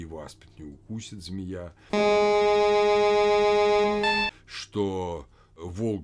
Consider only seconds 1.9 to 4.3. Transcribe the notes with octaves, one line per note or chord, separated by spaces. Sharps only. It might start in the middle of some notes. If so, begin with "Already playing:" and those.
G#3
A5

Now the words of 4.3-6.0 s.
что волк